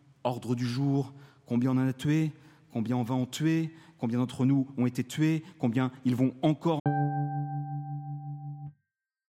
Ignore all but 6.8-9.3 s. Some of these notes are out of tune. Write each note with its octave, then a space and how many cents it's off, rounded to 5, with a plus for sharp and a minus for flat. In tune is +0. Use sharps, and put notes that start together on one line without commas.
D3 -25 G5 +0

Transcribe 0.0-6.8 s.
ordre du jour, combien on en a tué, combien on va en tuer, combien d'entre nous ont été tués, combien ils vont encore